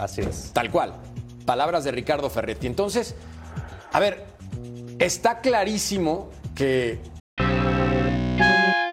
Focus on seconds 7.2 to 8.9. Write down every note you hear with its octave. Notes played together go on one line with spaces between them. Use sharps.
B1 C#3 G4 C5 E6
F#3 G3 F4 G#5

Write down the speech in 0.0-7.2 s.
Así es. Tal cual. Palabras de Ricardo Ferretti. Entonces, a ver, está clarísimo que